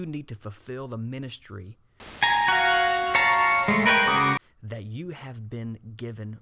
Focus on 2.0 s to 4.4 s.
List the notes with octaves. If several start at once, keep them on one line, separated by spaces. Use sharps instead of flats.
G#5 A#5
F#4 F5
C#5 F5 A5 A#5
G#3 A3
A#4 B4 C#5 D#5 G5
C#3 F#4 D6 D#6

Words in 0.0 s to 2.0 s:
need to fulfill the ministry